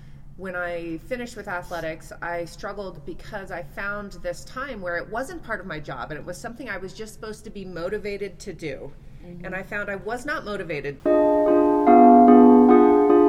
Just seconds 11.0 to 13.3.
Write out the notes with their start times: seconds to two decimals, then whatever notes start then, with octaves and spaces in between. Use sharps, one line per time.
11.05 D4 F4 G#4 D#5
11.46 D4 F4 G#4
11.87 B3 D4 F4 G#4 F5
12.28 B3 D4 F4 G#4
12.69 D4 F4 G#4 F#5
13.09 D4 F4 G#4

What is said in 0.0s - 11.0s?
When I finished with athletics, I struggled because I found this time where it wasn't part of my job and it was something I was just supposed to be motivated to do. And I found I was not motivated